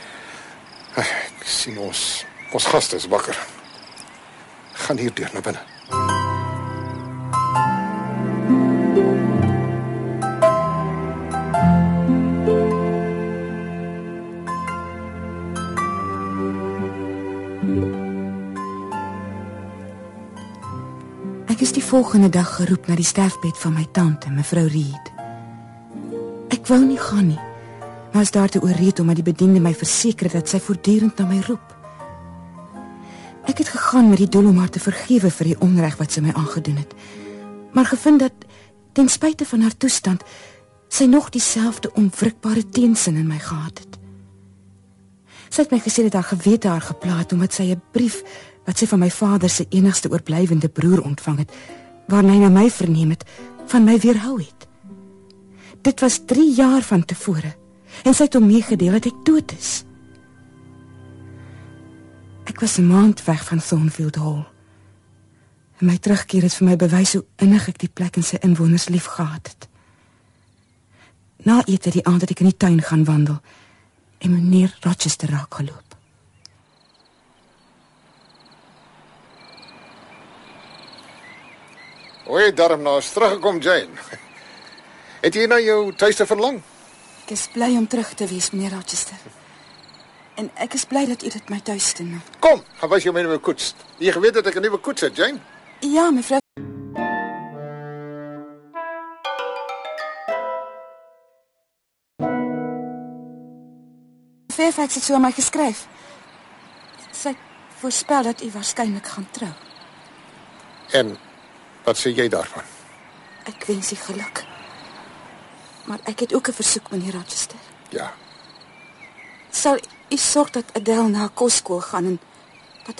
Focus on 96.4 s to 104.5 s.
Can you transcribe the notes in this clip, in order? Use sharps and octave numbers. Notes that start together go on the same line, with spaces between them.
C2 G#2 C#3
D#3 G3 A#3 F4 D#5 A5
D3
E4
C5 C#5 G5 A5 D6 F#6
B4 C#5 B5 D6 F6 E7
A5
G5 E6 D7
D#5 G5
G5 D#6 A6 A#6
B4 C5 E5
D#3 B3 B4 E5 F#5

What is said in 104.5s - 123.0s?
Fairfax het so aan my geskryf. Sy voorspel dat u waarskynlik gaan trou. En wat sê jy daarvan? Ek wens u geluk. Maar ek het ook 'n versoek, meneer Rochester. Ja. Sal u sorg dat Adele na kosskool gaan en dat